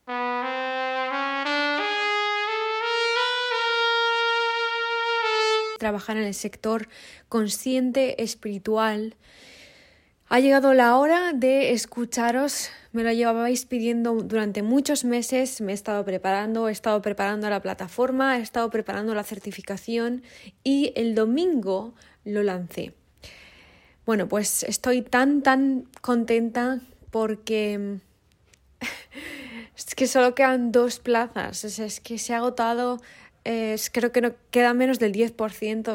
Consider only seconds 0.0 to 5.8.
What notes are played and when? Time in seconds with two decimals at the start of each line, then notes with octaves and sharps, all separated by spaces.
0.08 B3
0.43 C4
1.11 C#4
1.45 D4
1.80 G#4
2.48 A4
2.82 A#4
3.16 B4
3.52 A#4
5.23 A4